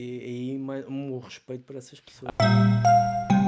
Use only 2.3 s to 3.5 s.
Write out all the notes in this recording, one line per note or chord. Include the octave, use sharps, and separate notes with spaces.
A#2 G3 E5
F5
C3 G3 G5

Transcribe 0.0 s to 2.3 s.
E aí um respeito para essas pessoas.